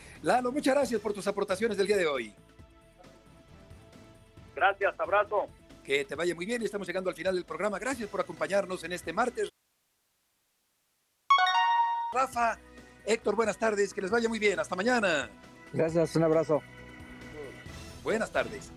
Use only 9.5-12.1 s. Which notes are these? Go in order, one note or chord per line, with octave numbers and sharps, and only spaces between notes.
C#6
F#5
A#6
A#5